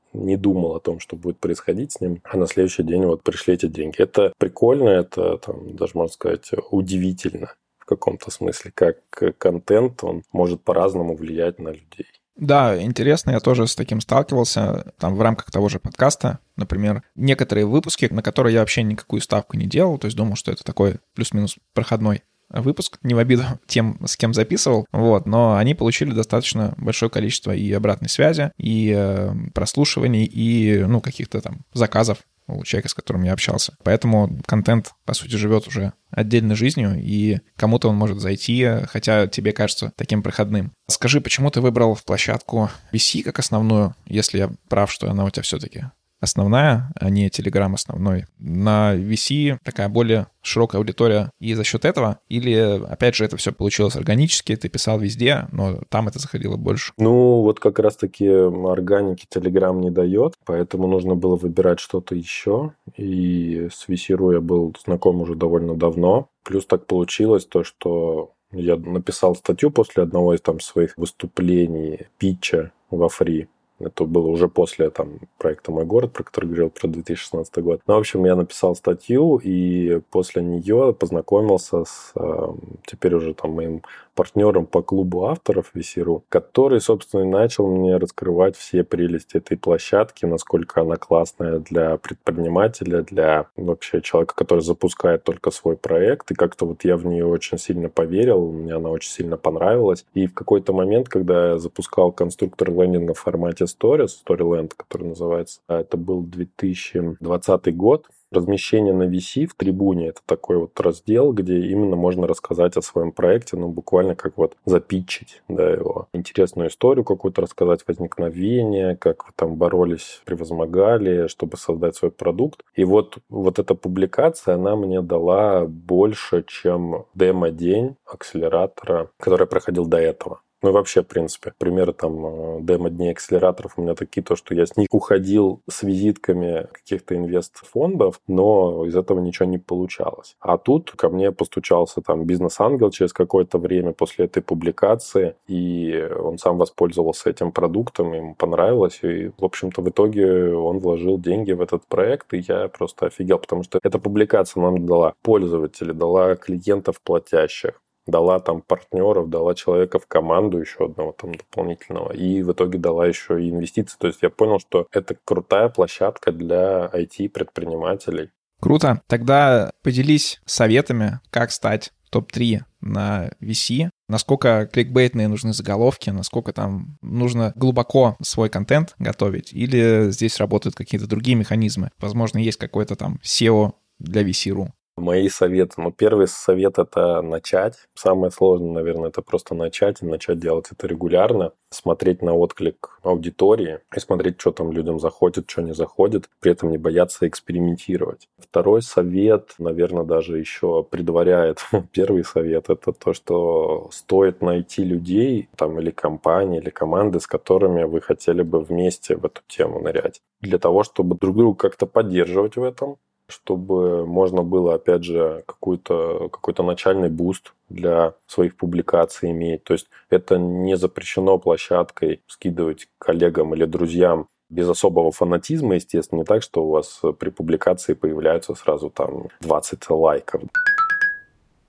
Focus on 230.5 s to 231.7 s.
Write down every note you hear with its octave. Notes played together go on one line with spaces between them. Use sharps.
F#6
G#6
E6
G#6
G#6